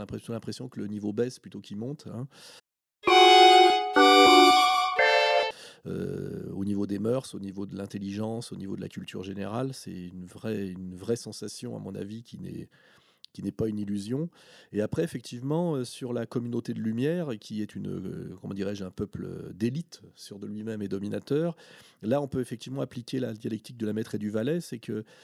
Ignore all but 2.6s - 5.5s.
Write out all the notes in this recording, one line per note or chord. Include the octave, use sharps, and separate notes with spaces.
F4 F#4 G#4 F#5 G5
D4 G4 B4 F#5 D6
D4 F4 F#4
C#6
A4 C5 D5 F5